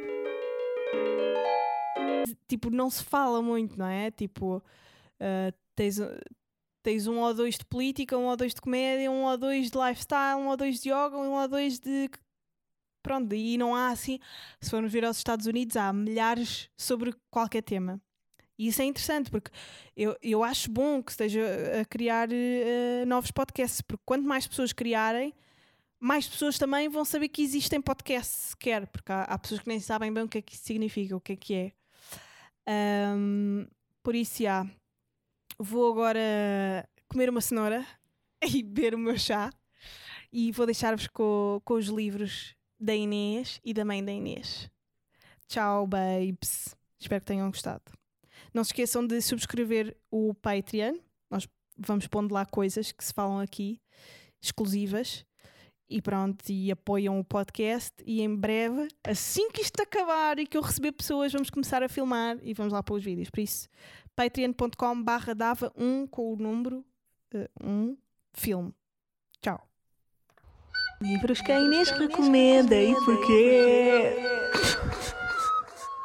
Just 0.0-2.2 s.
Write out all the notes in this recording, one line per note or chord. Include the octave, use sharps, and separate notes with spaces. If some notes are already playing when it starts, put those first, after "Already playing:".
Already playing: D4 G#4
B4
A4 C#5
B4
B4
A4
C#5
A3 D4 G#4 B4
B4
B4 D5
A5
F5 G#5
C#4 F#4 A4 C#5 F5
B4 D5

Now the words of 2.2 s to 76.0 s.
tipo, não se fala muito, não é? Tipo, uh, tens, tens um ou dois de política, um ou dois de comédia, um ou dois de lifestyle, um ou dois de yoga, um ou dois de. Pronto, e não há assim. Se formos ver aos Estados Unidos, há milhares sobre qualquer tema. E isso é interessante, porque eu, eu acho bom que esteja a criar uh, novos podcasts, porque quanto mais pessoas criarem, mais pessoas também vão saber que existem podcasts sequer, porque há, há, pessoas que nem sabem bem o que é que isso significa, o que é que é. Um, por isso, já, vou agora comer uma cenoura e beber o meu chá e vou deixar-vos com, com os livros da Inês e da mãe da Inês. Tchau, babes. Espero que tenham gostado. Não se esqueçam de subscrever o Patreon. Nós vamos pondo lá coisas que se falam aqui, exclusivas e pronto, e apoiam o podcast. E em breve, assim que isto acabar e que eu receber pessoas, vamos começar a filmar e vamos lá para os vídeos. Por isso, patreon.com/barra dava um com o número uh, um filme. Tchau. Livros que a Inês recomenda e porquê?